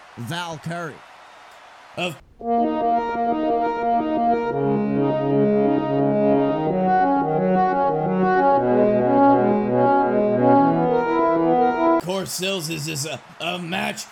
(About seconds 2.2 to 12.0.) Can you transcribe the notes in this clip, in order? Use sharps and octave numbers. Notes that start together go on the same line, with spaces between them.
A#3
D#4
A#3
A#4
A#3
D#4
A#3
A#4
A#3
D#4
A#3
A#4
C#3
G#3
C#3
D#4
C#3
G#3
C#3
D#4
C#3
G#3
C#3
D#4
D#3
F#3
F#4
C#4
D#3
F#3
F#4
C#4
D#3
F#3
F#4
C#4
B2
G#3
B2
C#4
B2
G#3
B2
C#4
B2
G#3
B2
C#4
E3
B3
A#4
E4
E3
B3
A#4
E4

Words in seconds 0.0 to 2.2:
Valkyrie. Of